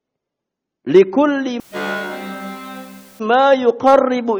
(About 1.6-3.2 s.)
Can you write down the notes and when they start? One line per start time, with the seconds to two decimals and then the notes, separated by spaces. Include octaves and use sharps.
1.72 D2 G3 D#5
2.10 C4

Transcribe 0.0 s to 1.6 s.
likulli